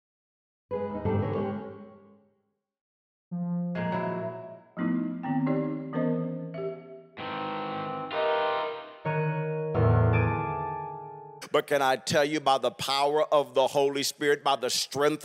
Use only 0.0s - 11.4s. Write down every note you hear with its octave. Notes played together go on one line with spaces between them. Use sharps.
G#3 G#4 B4
D#2 D#4
G#2 D3 D#3 G3 A3 A4
D3 E3 G3 G4 A#4 C#5
G#3 C#4 G4 C#5
F3
A#2 G#3
F#3 E4
F3 A3 B3 D#4 E4
D#3 B3 C4 G5
D#4 G4 C#5 D5
E3 B3 C#4 A#4 C5 D#5
G4 E5
G#2 D#3 E3 C4
D#4 F4 G4 A#4 B4 D#5 E5
D#3 C#5 A#5 F#6 D#7
G1 E2 A2 F6
G#4 A5 D6 A6 D7 D#7